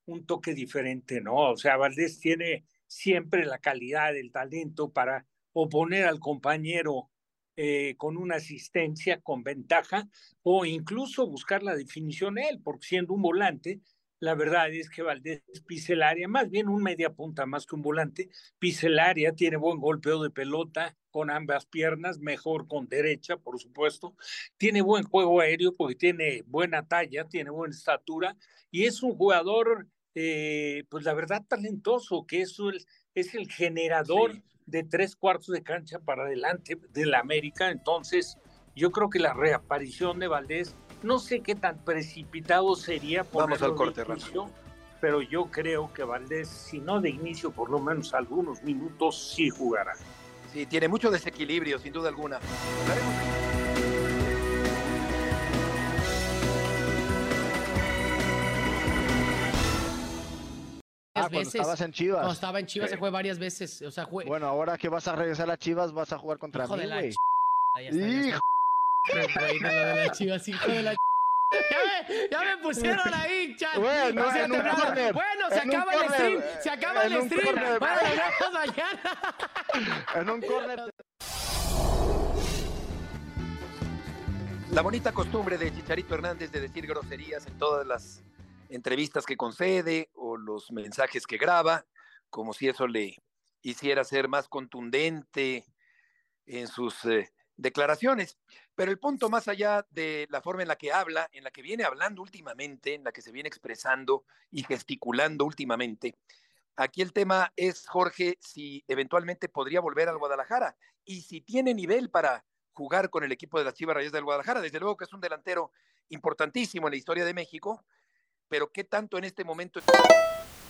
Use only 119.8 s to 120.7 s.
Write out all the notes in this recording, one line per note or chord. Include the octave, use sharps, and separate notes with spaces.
C5
G4
B4
F#5
E5